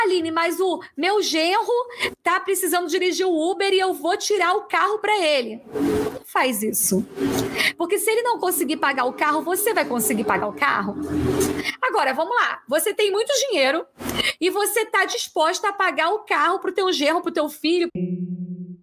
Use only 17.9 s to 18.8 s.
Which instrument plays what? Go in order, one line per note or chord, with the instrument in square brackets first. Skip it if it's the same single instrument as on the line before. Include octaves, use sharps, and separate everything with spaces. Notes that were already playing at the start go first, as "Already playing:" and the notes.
[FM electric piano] F3 F#3